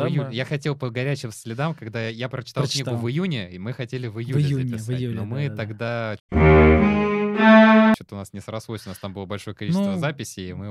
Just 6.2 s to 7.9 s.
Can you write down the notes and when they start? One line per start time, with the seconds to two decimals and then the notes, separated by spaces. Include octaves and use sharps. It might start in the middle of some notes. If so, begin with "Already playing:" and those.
6.34 D#2
6.80 G#3
7.38 A3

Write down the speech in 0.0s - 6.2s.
В июле. Мы... Я хотел по горячим следам, когда я прочитал, прочитал книгу в июне, и мы хотели в июле в июне, записать. В июле, но мы да, тогда, да.